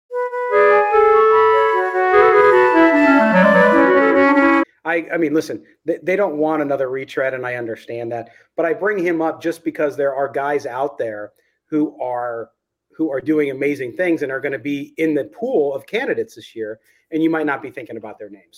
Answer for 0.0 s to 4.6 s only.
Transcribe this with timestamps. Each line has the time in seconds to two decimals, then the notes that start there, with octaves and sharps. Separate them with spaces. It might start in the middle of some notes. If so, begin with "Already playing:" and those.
0.11 B4
0.31 B4
0.51 G#4 D5
0.71 G#5
0.91 G#4 A4
1.11 C#6
1.32 B5
1.52 C#5
1.72 F#4
1.92 F#4
2.12 G#4 B4
2.22 A4
2.32 G#4 B4
2.43 G#4
2.52 F#4 A5
2.73 E4 E5
2.93 D4 A5
3.07 C#4
3.13 D5
3.20 A3
3.33 F#3 D5
3.44 G#3
3.53 F#3 B4
3.64 G#3
3.73 C#4 E4
3.87 F#4
3.94 C#4
4.01 A4
4.10 E4
4.13 C#4 F#4
4.27 D4
4.34 C#4
4.41 E4